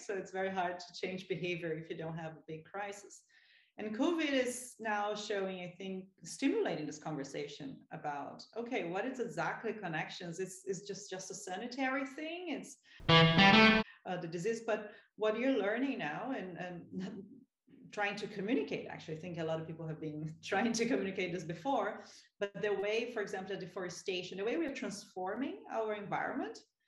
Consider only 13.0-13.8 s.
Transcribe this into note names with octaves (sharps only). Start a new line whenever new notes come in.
E3
G3
A3